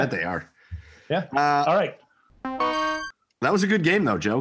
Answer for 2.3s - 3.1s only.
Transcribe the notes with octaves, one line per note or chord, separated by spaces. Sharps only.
C4
B3 D#4 C#6
G6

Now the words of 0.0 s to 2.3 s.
bet they are. Yeah. Uh, All right.